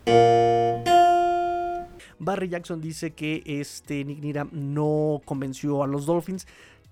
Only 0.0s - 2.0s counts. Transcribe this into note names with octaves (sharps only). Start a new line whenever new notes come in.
A#2
F4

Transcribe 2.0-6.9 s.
Barry Jackson dice que este Nick Needham no convenció a los Dolphins,